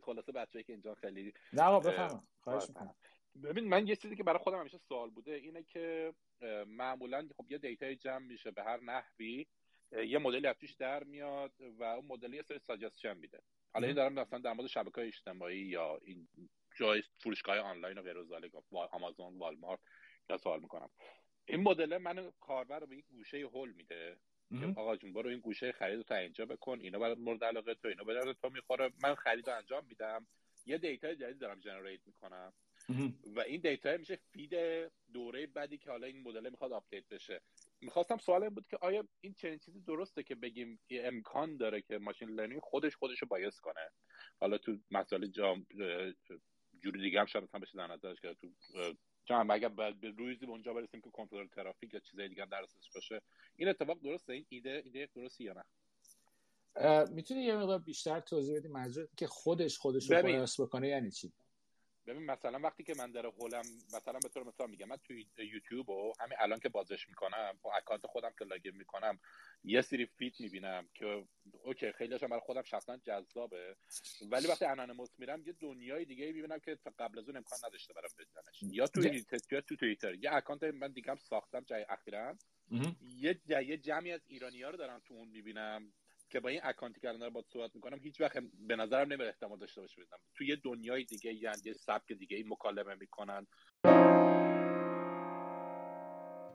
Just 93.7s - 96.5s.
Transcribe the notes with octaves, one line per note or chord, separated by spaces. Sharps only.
F3 C4 C#4 D#4 E4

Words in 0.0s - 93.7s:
خلاصه بچه‌ای که اینجا خیلی نه آقا بفرمایید. خواهش می‌کنم. ببین من یه چیزی که برای خودم همیشه سوال بوده اینه که معمولا خب یه دیتای جمع میشه به هر نحوی یه مدلی از توش در میاد و اون مدل یه سری ساجستشن میده. حالا این دارم مثلا در مورد شبکه اجتماعی یا این جای فروشگاه آنلاین و غیر آمازون والمارت یا سوال می‌کنم. این مدل من کاربر رو به یک گوشه هول میده که آقا جون برو این گوشه خرید رو تا اینجا بکن اینا برات مورد علاقه تو اینو به تو می‌خوره. من خرید رو انجام میدم. یه data جدید دارم generate می‌کنم. و این data میشه feed دوره بعدی که حالا این مدل می‌خواد update بشه. می‌خواستم سوال این بود که آیا این چنین چیزی درسته که بگیم امکان داره که machine learning خودش خودش رو bias کنه؟ حالا تو مسائل جام جوری دیگه هم شاید مثلا بشه در نظرش که تو جام اگر به روزی به اونجا برسیم که کنترل ترافیک یا چیزای دیگه در باشه این اتفاق درسته؟ این ایده ایده درستی یا نه؟ می‌تونی یه مقدار بیشتر توضیح بدی منظور که خودش خودش رو bias بکنه یعنی چی؟ ببین مثلا وقتی که من در هولم مثلا به طور مثال میگم من توی یوتیوب و همین الان که بازش می‌کنم با account خودم که login می‌کنم یه سری feed می‌بینم که okay خیلیش برای خودم شخصا جذابه. ولی وقتی anonymous میرم یه دنیای دیگه می‌بینم که قبل از اون امکان نداشته برام بدونش یا تو یا تو توییتر. یه اکانت من دیگه هم ساختم جای اخیرا. یه یه جمعی از ایرانی ها رو دارم تو اون می‌بینم. که با این اکانتی که الان باید صحبت می‌کنم هیچ وقت به نظرم نمیاد احتمال داشته باشه بدم. تو یه دنیای دیگه یعنی یه سبک دیگه این مکالمه می‌کنن